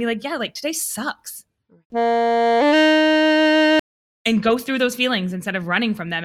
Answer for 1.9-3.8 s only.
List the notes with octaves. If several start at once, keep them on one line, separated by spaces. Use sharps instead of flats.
A#3
D4
D#4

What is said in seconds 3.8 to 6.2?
and go through those feelings instead of running from them.